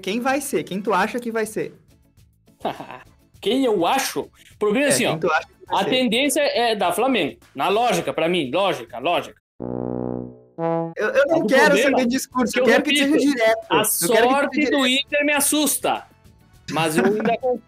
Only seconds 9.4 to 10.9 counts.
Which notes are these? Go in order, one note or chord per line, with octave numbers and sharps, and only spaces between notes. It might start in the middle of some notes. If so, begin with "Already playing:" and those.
B1
E3